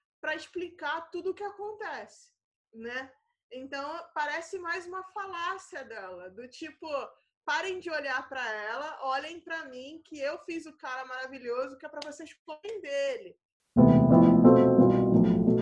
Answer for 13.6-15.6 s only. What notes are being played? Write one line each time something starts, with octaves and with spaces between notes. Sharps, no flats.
E1 D2 C3 E3 B3
A1 A2 F3 B3 E4
B2 A3 C4 F4
C2 B2 B3 F4
B1 A2 F3
B2 A3